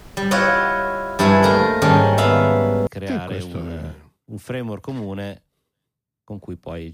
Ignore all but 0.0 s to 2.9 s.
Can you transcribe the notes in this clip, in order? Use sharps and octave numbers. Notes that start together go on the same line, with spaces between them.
G3
E4 F4 G4 C#5 D#5 F#5
G2 G3 E4 C5 E5 G#5
A3 A#3 A#4 C5 D#5
G#2 D#3 G3 C#4 D4
B3 E5 F5 B5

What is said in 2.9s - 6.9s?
creare un, è- un framework comune con cui poi